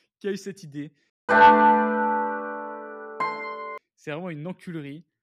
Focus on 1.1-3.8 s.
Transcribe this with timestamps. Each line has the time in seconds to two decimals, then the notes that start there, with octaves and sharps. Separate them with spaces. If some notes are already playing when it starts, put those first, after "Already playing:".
1.29 A3 D4 G4 B4
3.20 C6